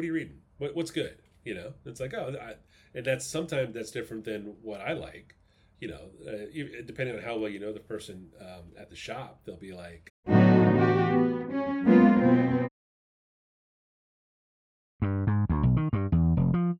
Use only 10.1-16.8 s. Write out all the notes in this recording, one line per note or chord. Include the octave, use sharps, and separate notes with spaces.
A2 D3 F#3 B3 D#4 F#4
E3 F#4 G4
B3
C#4
F#3 G#3 A#3 B3 F4
B2 B3 C4
G2
G#2
D2
B1
D#3
G2
E2
F1
F3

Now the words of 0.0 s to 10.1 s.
are you reading? What, what's good?" You know. It's like, oh, I, and that's sometimes that's different than what I like. You know, uh, depending on how well you know the person um, at the shop, they'll be like,